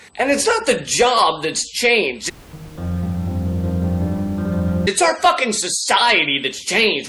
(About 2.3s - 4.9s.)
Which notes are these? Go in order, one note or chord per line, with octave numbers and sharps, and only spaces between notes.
D#3
F2 F3
G2 G3
F2 F3
D#3
F2 F3
G2 G3
G2 G3
F3
G3
F2 F3
F3